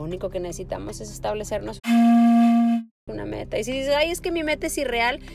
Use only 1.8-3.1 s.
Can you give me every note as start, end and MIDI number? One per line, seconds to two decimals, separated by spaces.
1.86 2.74 58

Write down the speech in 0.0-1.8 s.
único que necesitamos es establecernos